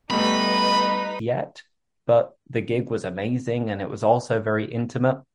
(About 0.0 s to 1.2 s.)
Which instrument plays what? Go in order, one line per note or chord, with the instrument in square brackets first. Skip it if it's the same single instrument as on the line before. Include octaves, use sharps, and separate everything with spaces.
[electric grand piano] G3 A3 B3 [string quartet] D#4 B4 [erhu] D#5 [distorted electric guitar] B5